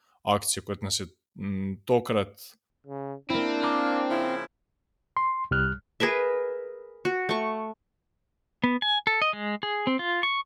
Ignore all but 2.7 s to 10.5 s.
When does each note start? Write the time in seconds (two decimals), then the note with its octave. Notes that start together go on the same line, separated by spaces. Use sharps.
2.87 C#3
3.30 A#3 C4 D4 E4
3.62 A#3 G#5 A#5 D6
4.09 C#3 F3 E4
5.17 C6
5.51 C2 G3 F6 F#6
6.00 G#4 A#4 B4 E5
7.05 F#4
7.29 A3 C#6
8.64 B3
8.82 G#5
9.07 A4
9.22 D#5
9.33 G#3
9.63 G#4
9.87 C4
9.99 F4
10.23 C#6